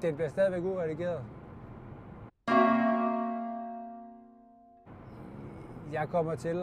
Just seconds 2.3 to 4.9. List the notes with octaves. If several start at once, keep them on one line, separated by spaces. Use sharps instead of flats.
A#3 C4 D#4 F#4 E5